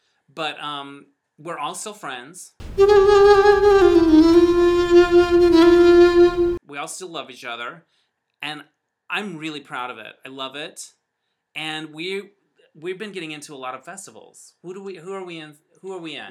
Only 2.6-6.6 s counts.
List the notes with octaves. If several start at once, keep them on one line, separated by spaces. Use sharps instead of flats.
G4
G#4
G4
G#4
G4
G#4
G4
G#4
G4
G#4
G4
F4
E4
D#4
E4
F4
F4
E4
F4